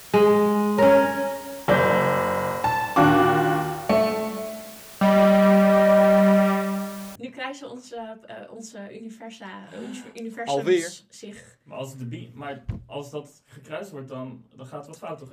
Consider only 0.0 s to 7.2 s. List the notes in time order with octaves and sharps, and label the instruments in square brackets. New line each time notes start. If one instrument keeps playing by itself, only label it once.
[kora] G#3
[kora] C#4 A#4 [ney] C#5
[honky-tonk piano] F#1 D5 G6
A5
D#2 A#2 D4 F4 F#4 D6
A3
[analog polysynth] G3 [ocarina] D#5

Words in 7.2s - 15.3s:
Nu kruisen onze, eh, onze universa, onze universums Alweer? zich. Maar als, de maar als dat gekruist wordt, dan, dan gaat het wat fout, toch?